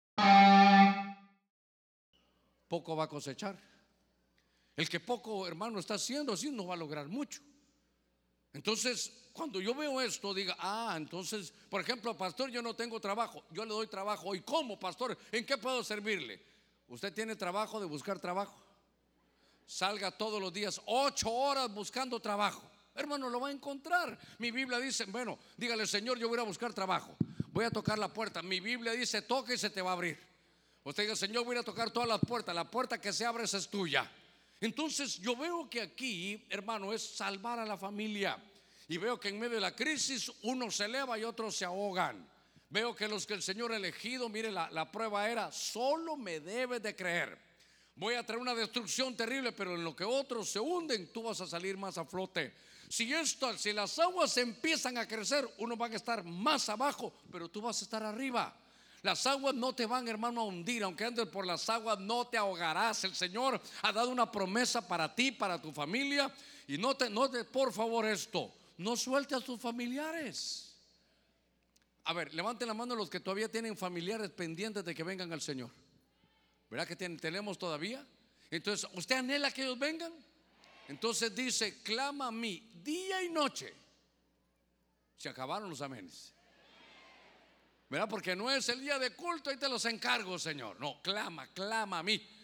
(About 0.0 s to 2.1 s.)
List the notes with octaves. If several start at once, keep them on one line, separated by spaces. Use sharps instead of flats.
G#3
G3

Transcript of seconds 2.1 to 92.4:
poco va a cosechar. El que poco, hermano, está haciendo así no va a lograr mucho. Entonces, cuando yo veo esto, diga, ah, entonces, por ejemplo, pastor, yo no tengo trabajo, yo le doy trabajo. ¿Y cómo, pastor? ¿En qué puedo servirle? Usted tiene trabajo de buscar trabajo salga todos los días ocho horas buscando trabajo. Hermano, lo va a encontrar. Mi Biblia dice, bueno, dígale, Señor, yo voy a buscar trabajo. Voy a tocar la puerta. Mi Biblia dice, toque y se te va a abrir. Usted dice, Señor, voy a tocar todas las puertas. La puerta que se abre esa es tuya. Entonces yo veo que aquí, hermano, es salvar a la familia. Y veo que en medio de la crisis uno se eleva y otros se ahogan. Veo que los que el Señor ha elegido, mire, la, la prueba era, solo me debe de creer voy a traer una destrucción terrible, pero en lo que otros se hunden, tú vas a salir más a flote. Si esto, si las aguas empiezan a crecer, uno va a estar más abajo, pero tú vas a estar arriba. Las aguas no te van, hermano, a hundir. Aunque andes por las aguas, no te ahogarás. El Señor ha dado una promesa para ti, para tu familia. Y no te, no te, por favor, esto. No suelte a tus familiares. A ver, levanten la mano los que todavía tienen familiares pendientes de que vengan al Señor. ¿Verdad que tenemos todavía? Entonces, ¿usted anhela que ellos vengan? Entonces dice, clama a mí día y noche. Se acabaron los amenes. ¿Verdad? Porque no es el día de culto y te los encargo, Señor. No, clama, clama a mí